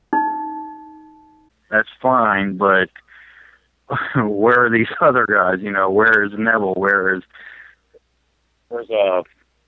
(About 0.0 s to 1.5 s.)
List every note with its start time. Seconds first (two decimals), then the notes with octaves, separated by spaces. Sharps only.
0.13 D#4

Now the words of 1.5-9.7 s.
that's fine, but where are these other guys? You know, where is Neville? Where is there's uh,